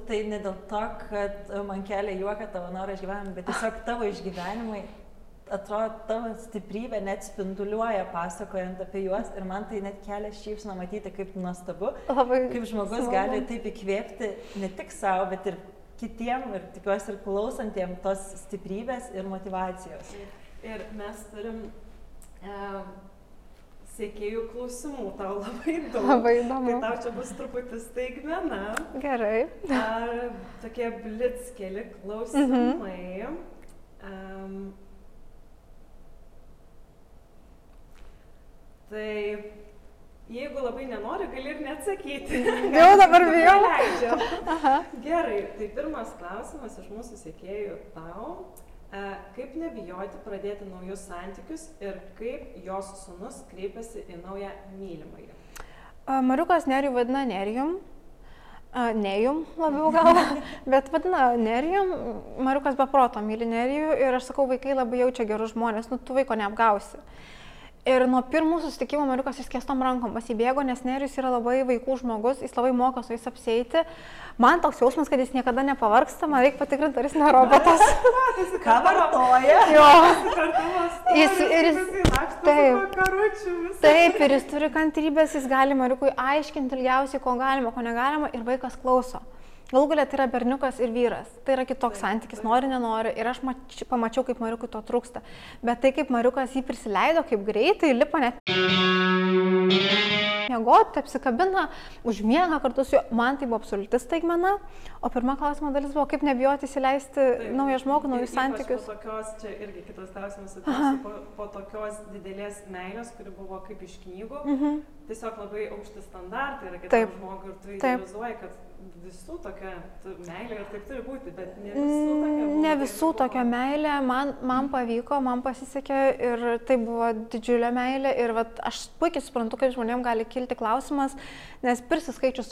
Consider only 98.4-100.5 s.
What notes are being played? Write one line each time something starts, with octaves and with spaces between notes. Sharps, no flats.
F#3
F#3
G3
G3
G#3
G#3